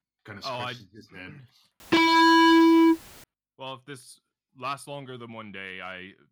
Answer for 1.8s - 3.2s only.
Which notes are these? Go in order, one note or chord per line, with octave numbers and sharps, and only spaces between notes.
E4 B5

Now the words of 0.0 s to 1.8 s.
Kind of Oh, I- scratches his head.